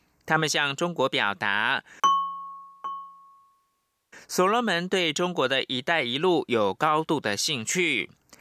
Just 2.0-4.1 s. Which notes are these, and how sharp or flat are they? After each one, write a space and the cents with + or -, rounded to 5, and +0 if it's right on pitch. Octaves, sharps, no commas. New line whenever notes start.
C#6 -15
C#6 -15